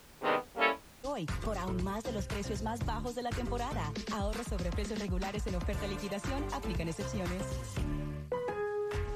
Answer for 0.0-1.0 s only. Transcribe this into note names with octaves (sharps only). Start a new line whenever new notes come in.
C3 D#3 G#3 B3 D4
G3 A#3 C#4 E4 A4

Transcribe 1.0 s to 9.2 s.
hoy por aún más de los precios más bajos de la temporada. Ahorro sobre precios regulares en oferta liquidación. Aplican excepciones.